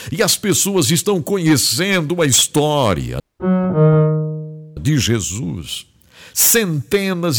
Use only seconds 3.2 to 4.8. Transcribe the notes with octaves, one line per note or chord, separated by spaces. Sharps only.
F#3
D#3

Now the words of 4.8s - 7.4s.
de Jesus. Centenas